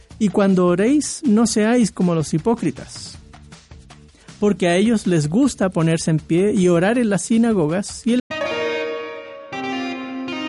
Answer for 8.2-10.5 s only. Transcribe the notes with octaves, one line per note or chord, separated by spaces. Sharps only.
D#4 D#5
F4 C#5
D#4 A#4
C4 G4
G4
F4
C4
F4
D#4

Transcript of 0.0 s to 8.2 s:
y cuando oréis no seáis como los hipócritas, porque a ellos les gusta ponerse en pie y orar en las sinagogas y en